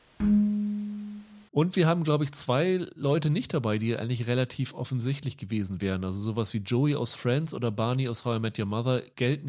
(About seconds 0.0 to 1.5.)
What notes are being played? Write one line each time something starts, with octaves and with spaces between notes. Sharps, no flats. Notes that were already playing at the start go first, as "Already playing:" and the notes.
G#3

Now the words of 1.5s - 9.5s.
Und wir haben, glaube ich, zwei Leute nicht dabei, die eigentlich relativ offensichtlich gewesen wären. Also sowas wie Joey aus Friends oder Barney aus How I Met Your Mother gelten